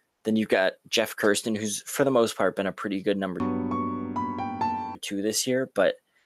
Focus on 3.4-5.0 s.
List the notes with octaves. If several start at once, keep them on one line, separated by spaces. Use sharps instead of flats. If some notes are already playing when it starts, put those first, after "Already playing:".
Already playing: G2 F#3 B3 C#6
C#6
B5
G5
A5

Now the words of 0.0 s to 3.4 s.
then you've got Jeff Kersten, who's for the most part been a pretty good number